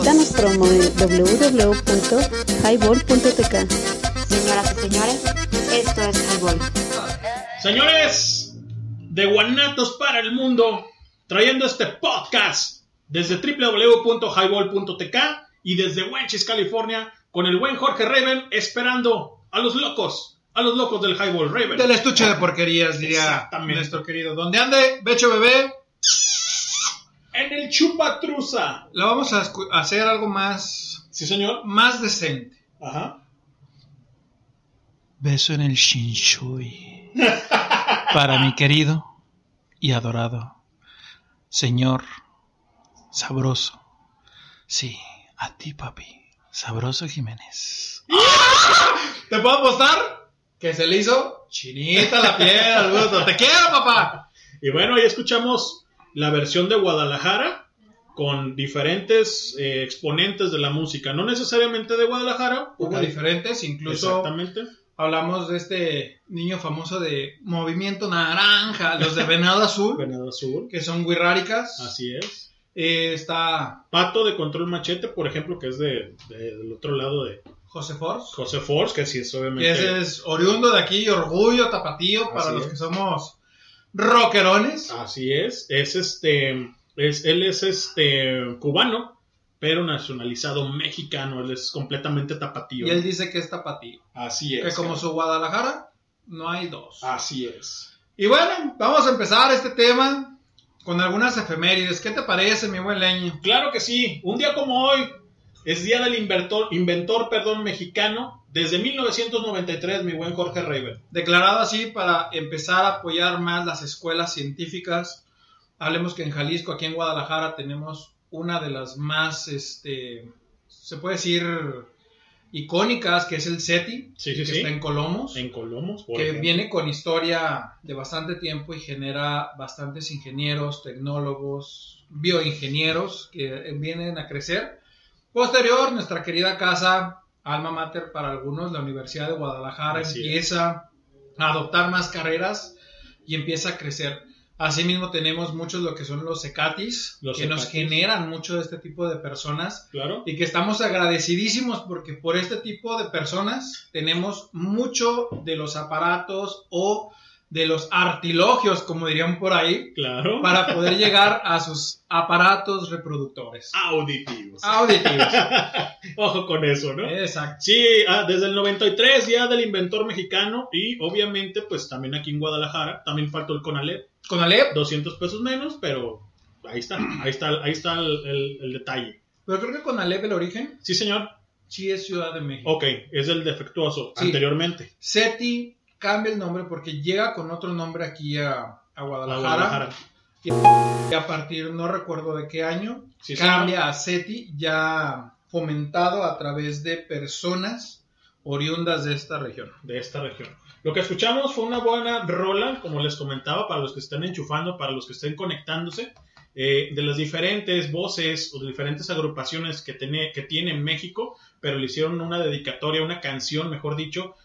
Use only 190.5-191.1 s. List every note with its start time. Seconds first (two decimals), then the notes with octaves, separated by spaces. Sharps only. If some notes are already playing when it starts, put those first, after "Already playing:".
Already playing: B2 A#3 F4 G#4
190.64 G#5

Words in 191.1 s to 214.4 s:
a partir, no recuerdo de qué año, Sí, cambia a SETI, ya fomentado a través de personas oriundas de esta región. de esta región. Lo que escuchamos fue una buena rola, como les comentaba, para los que estén enchufando, para los que estén conectándose, eh, de las diferentes voces o de diferentes agrupaciones que tiene, que tiene México, pero le hicieron una dedicatoria, una canción, mejor dicho,